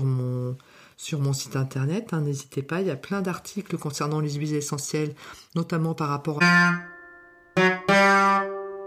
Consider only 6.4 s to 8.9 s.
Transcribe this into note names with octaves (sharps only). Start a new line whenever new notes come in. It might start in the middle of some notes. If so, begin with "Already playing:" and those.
Already playing: F3
F#3
G3